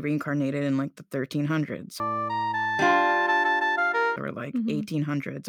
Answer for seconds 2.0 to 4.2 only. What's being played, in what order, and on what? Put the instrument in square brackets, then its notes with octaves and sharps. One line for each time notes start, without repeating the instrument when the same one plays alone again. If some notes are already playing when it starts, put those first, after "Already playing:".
Already playing: [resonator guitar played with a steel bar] A2 [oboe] D5
[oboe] A#5
A5
[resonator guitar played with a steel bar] G3 D4 F4
[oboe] A5
A5
A5
F5
A#4